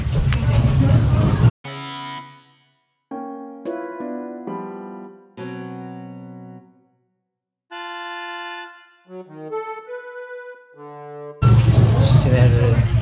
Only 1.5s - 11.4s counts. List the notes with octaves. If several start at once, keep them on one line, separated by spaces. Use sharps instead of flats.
C#3 B3 E4
A#3 C#4 G5
E4 F4 B4 C#5
B3 D4
F3 G3 B5
B2 F#3 C4
F4 A5 F#6
F#3
D#3
A4
B4
D3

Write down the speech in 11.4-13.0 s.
现在是